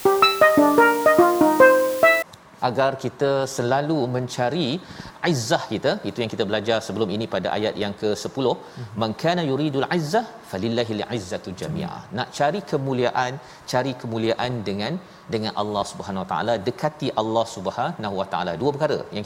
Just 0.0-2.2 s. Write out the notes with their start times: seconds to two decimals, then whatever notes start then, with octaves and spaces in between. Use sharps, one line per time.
0.05 G4
0.22 E6
0.41 D#5
0.57 D4
0.78 A#4
1.06 D#5
1.19 F4
1.41 D#4
1.60 C5
2.03 E5